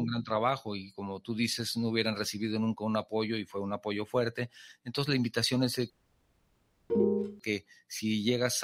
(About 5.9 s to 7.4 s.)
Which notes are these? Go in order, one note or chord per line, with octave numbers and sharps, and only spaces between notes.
G#3 G4 A#4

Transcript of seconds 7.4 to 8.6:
que si llegas